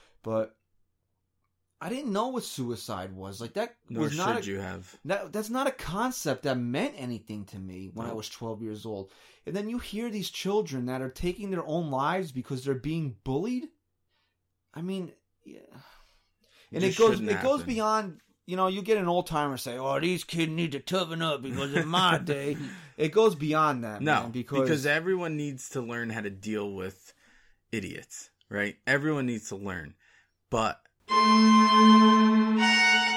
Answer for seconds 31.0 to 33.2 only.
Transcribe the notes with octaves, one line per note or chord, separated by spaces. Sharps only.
A3 C6
F#5 A#5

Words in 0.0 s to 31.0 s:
But I didn't know what suicide was. Like that Nor was not should a, you have. that, that's not a concept that meant anything to me when I was 12 years old. And then you hear these children that are taking their own lives because they're being bullied. I mean, yeah. And Just it goes, it shouldn't goes beyond, you know, you get an old timer say, oh, these kids need to toughen up because in my day, it goes beyond that, No, man, because, because, everyone needs to learn how to deal with idiots, right? Everyone needs to learn, but